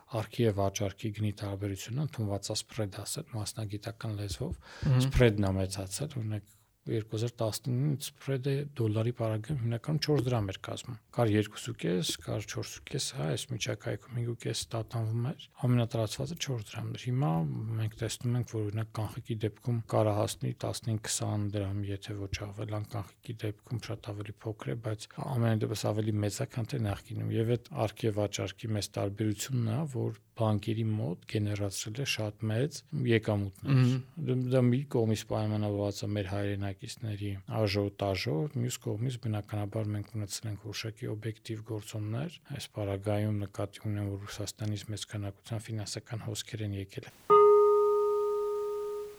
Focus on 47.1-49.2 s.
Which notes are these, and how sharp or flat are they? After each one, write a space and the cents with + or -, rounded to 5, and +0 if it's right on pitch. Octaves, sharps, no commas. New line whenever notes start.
G#4 +0 A#5 -25 D#6 -15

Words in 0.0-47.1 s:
արքի եւ վաճառքի գնի տարբերությունը ընդունված է սպրեդ ասել մասնագիտական լեզվով, սպրեդն է մեծացել, օրինակ 2019-ից սպրեդը դոլարի պարագայում հիմնականում 4 դրամ էր կազմում։ Կար 2.5, կար 4.5, հա, այս միջակայքում 5.5 տատանվում էր։ Ամենատարածվածը 4 դրամն էր։ Հիմա մենք տեսնում ենք, որ օրինակ կանխիկի դեպքում կարա հասնի 15-20 դրամ, եթե ոչ ավել, ան կանխիկի դեպքում շատ ավելի փոքր է, բայց ամենայն դեպս ավելի մեծ է, քան թե նախկինում։ Եվ այդ արքի վաճարկի մեծ տարբերությունն է, որ բանկերի մոտ գեներացրել է շատ մեծ եկամուտներ։ դե, Դա մի կողմից պայմանավորված է մեր հայրենակիցների աժոտաժով, մյուս կողմից բնականաբար մենք ունեցել ենք որոշակի օբյեկտիվ գործոններ։ Այս параգայում նկատի ունեմ, որ Ռուսաստանից մեծ քանակությամբ ֆինանսական հոսքեր են եկել